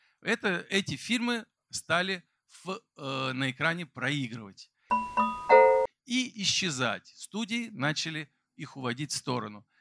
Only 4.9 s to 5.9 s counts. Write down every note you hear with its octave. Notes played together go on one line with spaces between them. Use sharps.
B5
B5 D#6
A4 C5 E5 F#5 A#5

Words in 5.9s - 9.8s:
и исчезать. Студии начали их уводить в сторону.